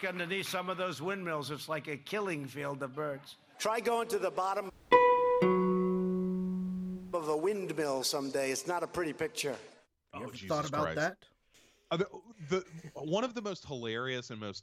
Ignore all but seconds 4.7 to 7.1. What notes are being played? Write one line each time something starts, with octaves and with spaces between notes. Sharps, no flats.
B4
F#3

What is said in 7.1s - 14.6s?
of a windmill someday. It's not a pretty picture. oh Ever jesus thought about christ that? Uh, the, the one of the most hilarious and most